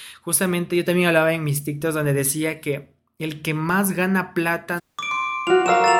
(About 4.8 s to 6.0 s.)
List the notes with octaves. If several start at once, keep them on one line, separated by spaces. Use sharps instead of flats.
D6 D7
C6
F4 F#4 F7
F#4 A#4 F5 A#5 E6 E7
A6 E7 F7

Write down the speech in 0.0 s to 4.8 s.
Justamente yo también hablaba en mis TikToks donde decía que el que más gana plata